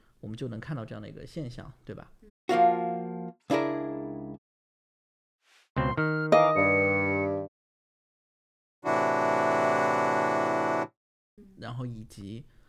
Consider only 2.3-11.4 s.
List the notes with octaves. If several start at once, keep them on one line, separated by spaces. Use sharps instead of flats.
F3 A#3 F4 F#4
C#2 D4 E4 G#4 A#4
C#2 B2 C4 C6
D#3 F6
E3 A#4 D#5 F5 D6
G2 C#7
A2 C3 E3 D4 E4 F#4